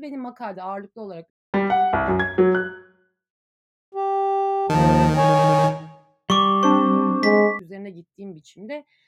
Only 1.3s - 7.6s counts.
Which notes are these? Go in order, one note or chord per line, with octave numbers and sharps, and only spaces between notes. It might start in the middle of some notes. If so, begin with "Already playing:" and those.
G3
F#5
C2
F#2
G#6
F#3
F#6
G4
D#2 D#3 F3 A5
C#5 G#5
G3 C#6 D6
C4 D4 C5 C#6
G#3 B6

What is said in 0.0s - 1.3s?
benim makalede ağırlıklı olarak